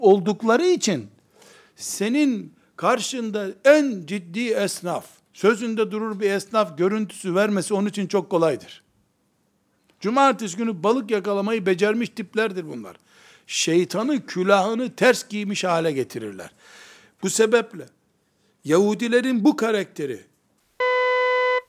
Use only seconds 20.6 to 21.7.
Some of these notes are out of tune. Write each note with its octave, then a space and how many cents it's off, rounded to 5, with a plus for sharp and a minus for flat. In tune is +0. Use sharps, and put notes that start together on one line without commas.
B4 +30